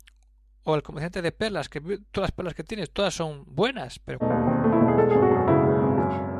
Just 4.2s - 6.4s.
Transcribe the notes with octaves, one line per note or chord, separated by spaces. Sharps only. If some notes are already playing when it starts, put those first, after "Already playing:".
Already playing: E1 A3 D#4
D#2
D#3 C4
A3
E4
E1
G#4
G#3 A4
G#1 G#4
F#4
F#2 G#4
C#3 E4
G#3
G#1
F#2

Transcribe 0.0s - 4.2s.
o el comerciante de perlas, que todas las perlas que tienes, todas son buenas, pero